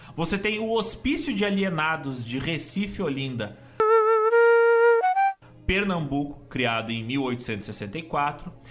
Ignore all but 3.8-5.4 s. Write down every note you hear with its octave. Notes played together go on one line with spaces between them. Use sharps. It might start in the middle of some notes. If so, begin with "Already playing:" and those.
Already playing: A4
A#4
F#5
G5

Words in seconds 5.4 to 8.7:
Pernambuco, criado em 1864.